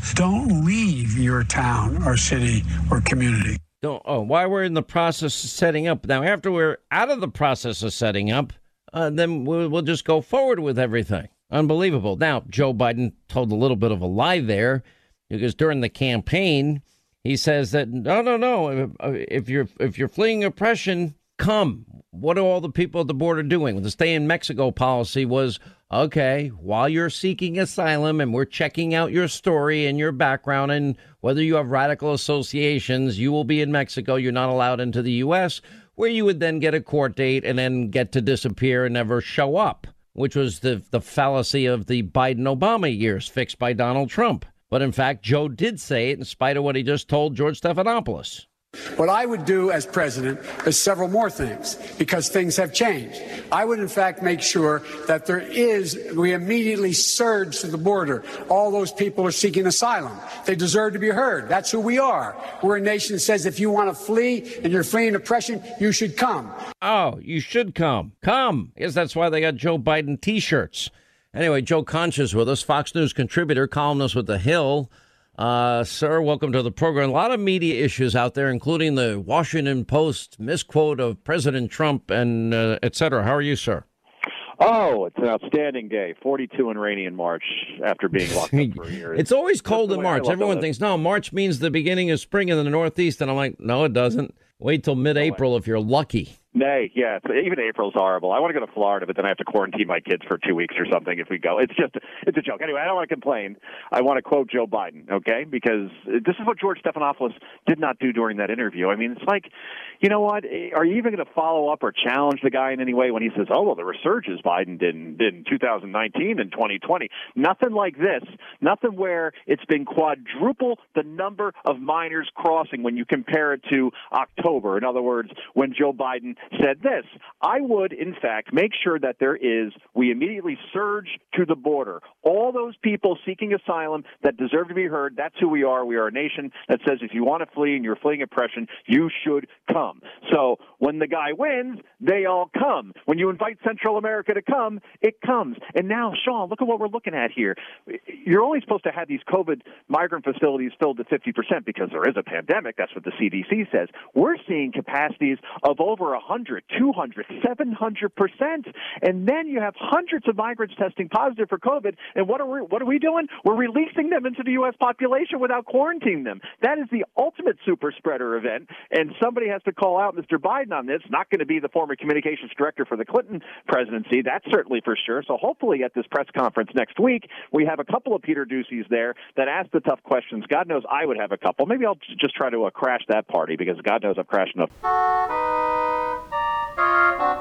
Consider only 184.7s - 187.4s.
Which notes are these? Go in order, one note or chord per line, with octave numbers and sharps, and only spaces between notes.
F#4 A4
D#4 B4
D5 A#5
F4 C#5 D#5 F5
C4 D4 F#4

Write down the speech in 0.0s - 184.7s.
Don't leave your town or city or community. Don't. Oh, why we're in the process of setting up now? After we're out of the process of setting up, uh, then we'll, we'll just go forward with everything. Unbelievable. Now, Joe Biden told a little bit of a lie there because during the campaign, he says that no, no, no. If you're if you're fleeing oppression, come. What are all the people at the border doing? The stay in Mexico policy was okay, while you're seeking asylum and we're checking out your story and your background and whether you have radical associations, you will be in Mexico. You're not allowed into the U.S., where you would then get a court date and then get to disappear and never show up, which was the, the fallacy of the Biden Obama years fixed by Donald Trump. But in fact, Joe did say it in spite of what he just told George Stephanopoulos. What I would do as president is several more things because things have changed. I would, in fact, make sure that there is, we immediately surge to the border. All those people are seeking asylum. They deserve to be heard. That's who we are. We're a nation that says if you want to flee and you're fleeing oppression, you should come. Oh, you should come. Come. Yes, that's why they got Joe Biden t shirts. Anyway, Joe Concha's with us, Fox News contributor, columnist with The Hill. Uh, sir, welcome to the program. A lot of media issues out there, including the Washington Post misquote of President Trump and uh, et cetera. How are you, sir? Oh, it's an outstanding day. 42 and rainy in March after being locked up for a year. it's always cold in March. Everyone thinks, no, March means the beginning of spring in the Northeast. And I'm like, no, it doesn't. Wait till mid April if you're lucky. Nay, yeah, even April's horrible. I want to go to Florida, but then I have to quarantine my kids for two weeks or something if we go. It's just, it's a joke. Anyway, I don't want to complain. I want to quote Joe Biden, okay? Because this is what George Stephanopoulos did not do during that interview. I mean, it's like, you know what? Are you even going to follow up or challenge the guy in any way when he says, "Oh, well, the resurgence Biden did in, did in 2019 and 2020"? Nothing like this. Nothing where it's been quadruple the number of minors crossing when you compare it to October. In other words, when Joe Biden said this. I would, in fact, make sure that there is, we immediately surge to the border. All those people seeking asylum that deserve to be heard, that's who we are. We are a nation that says if you want to flee and you're fleeing oppression, you should come. So when the guy wins, they all come. When you invite Central America to come, it comes. And now, Sean, look at what we're looking at here. You're only supposed to have these COVID migrant facilities filled to 50% because there is a pandemic. That's what the CDC says. We're seeing capacities of over 100 100, 200, 700%. And then you have hundreds of migrants testing positive for COVID. And what are we, what are we doing? We're releasing them into the U.S. population without quarantining them. That is the ultimate super spreader event. And somebody has to call out Mr. Biden on this. Not going to be the former communications director for the Clinton presidency. That's certainly for sure. So hopefully at this press conference next week, we have a couple of Peter Doocy's there that ask the tough questions. God knows I would have a couple. Maybe I'll just try to uh, crash that party because God knows I've crashed enough